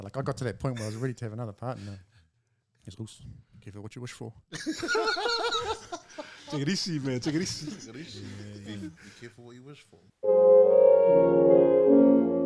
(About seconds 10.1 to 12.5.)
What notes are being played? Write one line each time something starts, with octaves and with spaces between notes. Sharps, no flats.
G#2 F#3 G#4 C5
A#4 C#5
D#2 C#3 F3
G#4 C5
F#2 F3 A#3 C#4